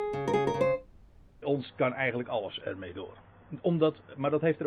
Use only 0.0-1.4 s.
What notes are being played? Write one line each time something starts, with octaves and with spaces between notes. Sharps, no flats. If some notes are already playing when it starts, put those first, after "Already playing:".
Already playing: G#4
C#3
A#4
C#3 G#4
A#4
C#3
C5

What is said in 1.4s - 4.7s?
ons kan eigenlijk alles ermee door. Omdat, maar dat heeft er